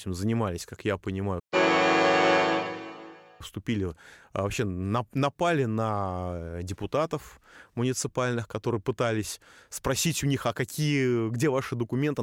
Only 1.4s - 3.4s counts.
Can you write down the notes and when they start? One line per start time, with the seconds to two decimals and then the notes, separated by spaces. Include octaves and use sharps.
1.54 F#2 A2 E3 F#3